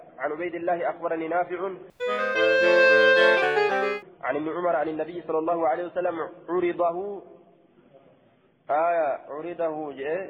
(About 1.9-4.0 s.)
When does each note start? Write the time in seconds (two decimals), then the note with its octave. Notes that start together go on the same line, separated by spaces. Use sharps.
1.98 B4
2.08 G#3 B3
2.17 C5
2.34 A2 C5
2.61 F3 A3 C#4
2.88 A2
3.15 F3 A3 C#4
3.36 G4
3.41 D3 F#4
3.54 G#4
3.69 G3 C4 G4
3.81 G#4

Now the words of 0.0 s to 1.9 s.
عن عبيد الله أخبرني نافع